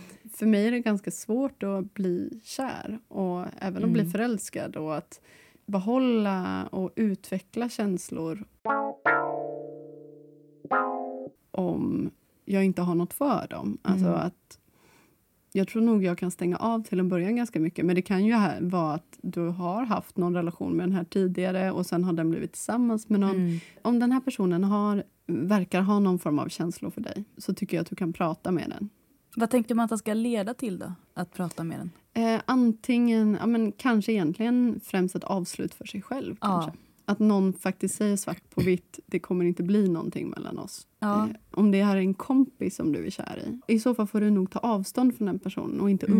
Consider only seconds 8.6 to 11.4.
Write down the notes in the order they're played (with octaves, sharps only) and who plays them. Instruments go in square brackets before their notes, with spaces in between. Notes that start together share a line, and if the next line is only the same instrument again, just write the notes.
[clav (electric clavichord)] A3 C#4
D3 E4 F4 A4 A#4 C5
B3 C4 F4 G#4 D#5 F5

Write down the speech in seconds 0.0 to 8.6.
för mig är det ganska svårt att bli kär och även att bli Mm. förälskad och att behålla och utveckla känslor